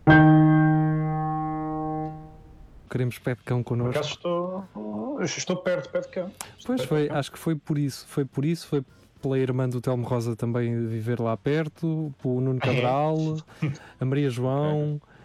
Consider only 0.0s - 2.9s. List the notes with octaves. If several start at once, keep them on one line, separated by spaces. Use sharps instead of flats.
D#3 G6